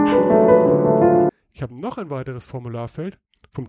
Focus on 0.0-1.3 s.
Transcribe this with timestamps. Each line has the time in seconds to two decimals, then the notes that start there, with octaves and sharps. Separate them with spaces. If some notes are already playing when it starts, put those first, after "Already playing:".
Already playing: G#3 D4
0.12 B4
0.18 F#3
0.30 F#3 A3
0.42 F3
0.48 B4
0.66 D3 B4
0.84 A3
1.01 F4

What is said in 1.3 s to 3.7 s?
Ich habe noch ein weiteres Formularfeld vom